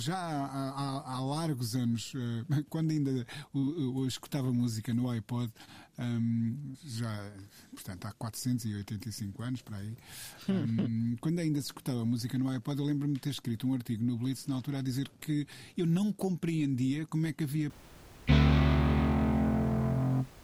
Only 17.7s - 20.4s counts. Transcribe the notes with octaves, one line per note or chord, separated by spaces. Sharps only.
D2 C3 A3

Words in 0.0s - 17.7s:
já há, há, há, largos anos, eh, quando ainda eu, eu escutava música no iPod, um, já, portanto, há 485 anos para aí. Um, quando ainda se escutava música no iPod, eu lembro-me de ter escrito um artigo no Blitz na altura a dizer que eu não compreendia como é que havia